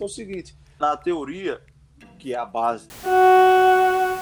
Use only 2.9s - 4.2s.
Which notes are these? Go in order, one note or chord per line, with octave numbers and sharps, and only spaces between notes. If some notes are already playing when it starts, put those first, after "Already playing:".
F#4